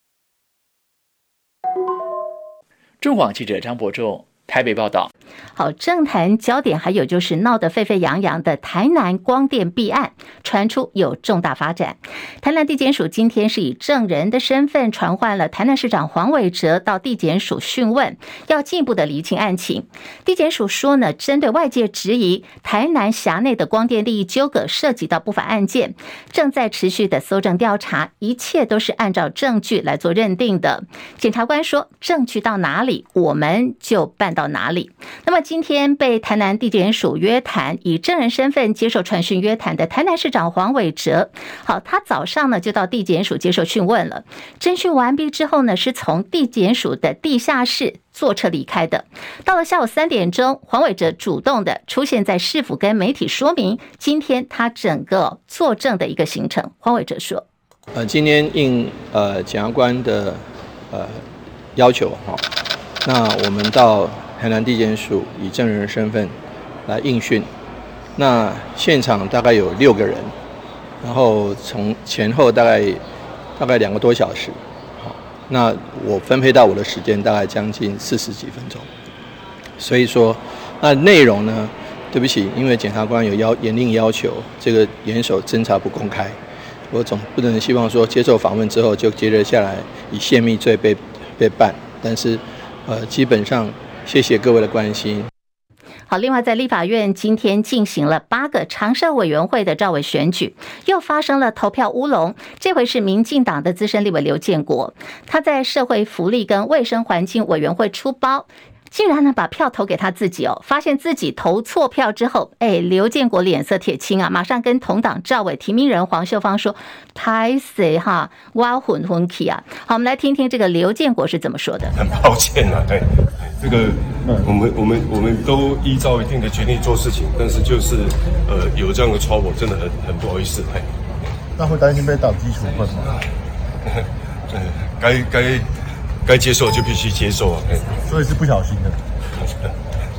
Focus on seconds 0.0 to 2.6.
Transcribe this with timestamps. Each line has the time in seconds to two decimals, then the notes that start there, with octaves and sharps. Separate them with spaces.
1.64 F#5
1.76 F#4
1.88 C6
2.00 E5
2.11 D#5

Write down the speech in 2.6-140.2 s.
中广记者张伯仲台北报道。好，政坛焦点还有就是闹得沸沸扬扬的台南光电弊案，传出有重大发展。台南地检署今天是以证人的身份传唤了台南市长黄伟哲到地检署讯问，要进一步的厘清案情。地检署说呢，针对外界质疑台南辖内的光电利益纠葛涉及到不法案件，正在持续的搜证调查，一切都是按照证据来做认定的。检察官说，证据到哪里，我们就办到哪里。那么今天被台南地检署约谈，以证人身份接受传讯约谈的台南市长黄伟哲，好，他早上呢就到地检署接受讯问了。侦讯完毕之后呢，是从地检署的地下室坐车离开的。到了下午三点钟，黄伟哲主动的出现在市府跟媒体说明今天他整个作证的一个行程。黄伟哲说：“呃，今天应呃检察官的呃要求哈，那我们到。”台南地检署以证人的身份来应讯，那现场大概有六个人，然后从前后大概大概两个多小时，好，那我分配到我的时间大概将近四十几分钟，所以说那内容呢，对不起，因为检察官有要严令要求，这个严守侦查不公开，我总不能希望说接受访问之后就接着下来以泄密罪被被办，但是呃基本上。谢谢各位的关心。好，另外在立法院今天进行了八个常设委员会的召委选举，又发生了投票乌龙。这回是民进党的资深立委刘建国，他在社会福利跟卫生环境委员会出包。竟然呢把票投给他自己哦，发现自己投错票之后，哎，刘建国脸色铁青啊，马上跟同党赵伟提名人黄秀芳说：“太谁哈，挖混混气啊！”好，我们来听听这个刘建国是怎么说的。很抱歉啊，哎，这个我们我们我们都依照一定的权利做事情，但是就是 呃有这样的 trouble，真的很很不好意思。哎，那会担心被党纪处分吗？对，该该。该接受就必须接受啊！所以是不小心的。